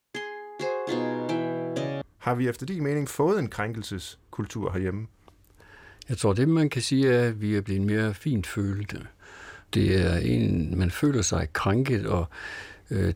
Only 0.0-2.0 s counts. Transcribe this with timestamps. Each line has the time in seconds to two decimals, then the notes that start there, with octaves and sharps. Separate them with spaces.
0.14 G#4 C6
0.59 F#4 G#4 C5
0.87 B2 D#4 F4 G#4
1.29 E3 E5 G5
1.76 C#3 D5 D#5